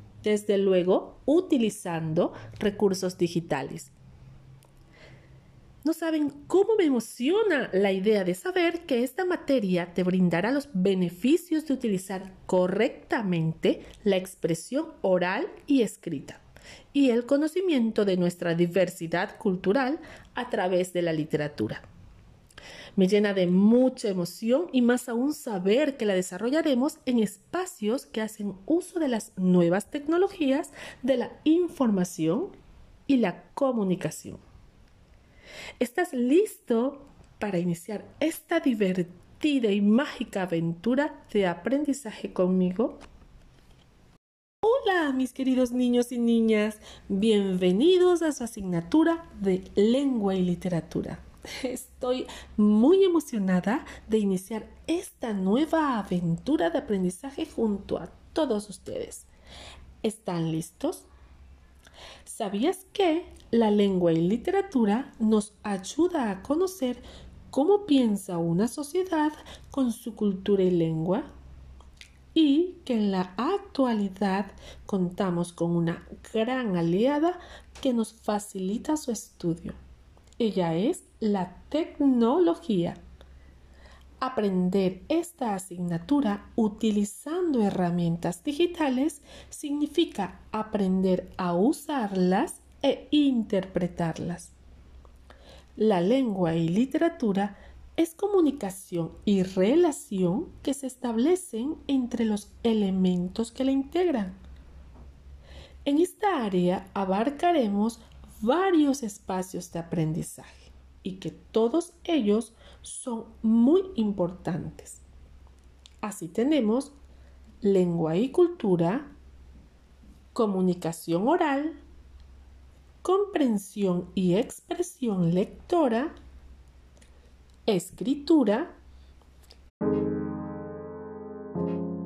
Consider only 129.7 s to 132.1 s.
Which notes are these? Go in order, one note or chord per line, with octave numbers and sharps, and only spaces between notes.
F2 D#3 G#3
F#2 F3 G#3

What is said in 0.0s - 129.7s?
desde luego utilizando recursos digitales. No saben cómo me emociona la idea de saber que esta materia te brindará los beneficios de utilizar correctamente la expresión oral y escrita y el conocimiento de nuestra diversidad cultural a través de la literatura. Me llena de mucha emoción y más aún saber que la desarrollaremos en espacios que hacen uso de las nuevas tecnologías de la información y la comunicación. ¿Estás listo para iniciar esta divertida y mágica aventura de aprendizaje conmigo? Hola mis queridos niños y niñas, bienvenidos a su asignatura de lengua y literatura. Estoy muy emocionada de iniciar esta nueva aventura de aprendizaje junto a todos ustedes. ¿Están listos? ¿Sabías que la lengua y literatura nos ayuda a conocer cómo piensa una sociedad con su cultura y lengua? Y que en la actualidad contamos con una gran aliada que nos facilita su estudio. Ella es la tecnología. Aprender esta asignatura utilizando herramientas digitales significa aprender a usarlas e interpretarlas. La lengua y literatura es comunicación y relación que se establecen entre los elementos que la integran. En esta área abarcaremos varios espacios de aprendizaje y que todos ellos son muy importantes. Así tenemos lengua y cultura, comunicación oral, comprensión y expresión lectora, escritura